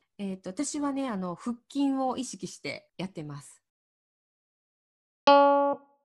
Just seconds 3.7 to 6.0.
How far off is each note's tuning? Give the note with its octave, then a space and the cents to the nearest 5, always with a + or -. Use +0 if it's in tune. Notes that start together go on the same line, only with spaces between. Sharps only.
C#4 +30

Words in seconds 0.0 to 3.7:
えっ、ー、と、私はね、あの、腹筋を意識してやってます。